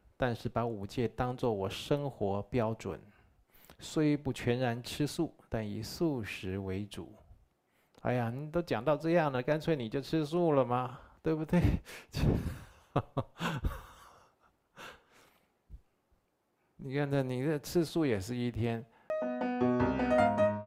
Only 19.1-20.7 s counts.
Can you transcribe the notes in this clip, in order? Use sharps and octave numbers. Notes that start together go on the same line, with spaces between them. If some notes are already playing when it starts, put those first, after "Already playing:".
Already playing: D#5
B3
B3
B2
C2
B3
D#5
G#2 F5
G#2 D#5